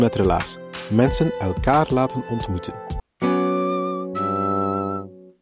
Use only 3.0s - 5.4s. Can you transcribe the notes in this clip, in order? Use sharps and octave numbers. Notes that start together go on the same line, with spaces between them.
F#3 B3 C#4 D6
G2 E6